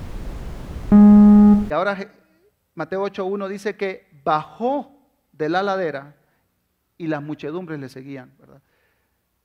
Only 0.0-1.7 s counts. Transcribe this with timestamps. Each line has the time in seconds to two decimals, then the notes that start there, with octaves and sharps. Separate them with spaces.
0.92 G#3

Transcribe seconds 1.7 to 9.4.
ahora Mateo 8.1 dice que bajó de la ladera y las muchedumbres le seguían, ¿verdad?